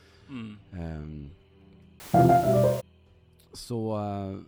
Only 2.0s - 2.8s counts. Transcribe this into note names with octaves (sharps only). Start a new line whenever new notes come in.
E2 C3 F3 F5
F5
B2 G3 E5
D5
C5